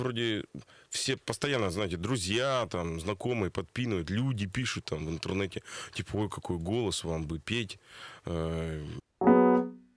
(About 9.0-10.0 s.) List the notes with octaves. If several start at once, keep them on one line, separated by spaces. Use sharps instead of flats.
F#3 B3 G#4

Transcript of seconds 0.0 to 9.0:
вроде все постоянно, знаете, друзья, там, знакомые подпинывают, люди пишут там в интернете, типа, ой, какой голос вам бы петь. Э,